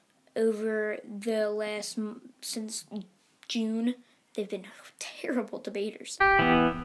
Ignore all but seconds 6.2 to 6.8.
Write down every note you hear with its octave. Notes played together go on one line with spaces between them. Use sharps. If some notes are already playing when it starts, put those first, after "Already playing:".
Already playing: G4
E3 B3